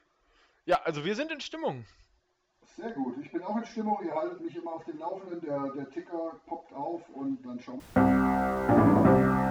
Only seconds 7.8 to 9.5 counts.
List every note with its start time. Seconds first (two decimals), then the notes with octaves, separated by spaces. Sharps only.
7.96 C2 C3
8.69 A#1 A#2
8.77 A1 A2
8.87 G2
8.96 A1 A2
9.05 C2 C3